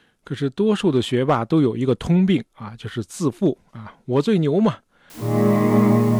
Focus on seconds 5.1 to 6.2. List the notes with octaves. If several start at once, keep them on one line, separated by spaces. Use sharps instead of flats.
A#2 D#3 G#3